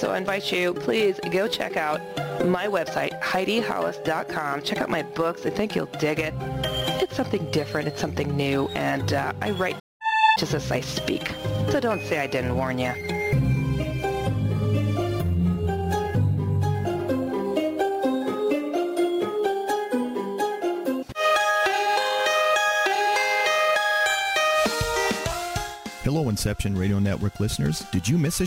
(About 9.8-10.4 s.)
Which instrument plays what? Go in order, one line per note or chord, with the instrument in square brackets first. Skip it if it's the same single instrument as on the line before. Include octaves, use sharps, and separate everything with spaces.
[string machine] A5